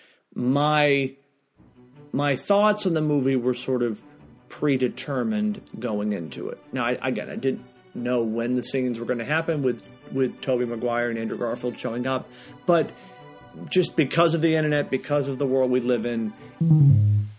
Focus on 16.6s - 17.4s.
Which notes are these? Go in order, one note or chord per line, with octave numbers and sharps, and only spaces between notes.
E3
D#3
C#3
G#2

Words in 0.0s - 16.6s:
my my thoughts on the movie were sort of predetermined going into it. Now, I, again, I didn't know when the scenes were going to happen with with Tobey Maguire and Andrew Garfield showing up, but just because of the internet, because of the world we live in,